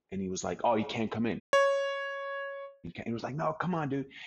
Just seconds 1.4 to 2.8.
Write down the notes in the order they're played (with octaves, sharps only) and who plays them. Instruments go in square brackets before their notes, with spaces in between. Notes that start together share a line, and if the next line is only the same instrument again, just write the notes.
[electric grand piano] C#5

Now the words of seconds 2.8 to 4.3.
He, can't. he was like, No, come on, dude.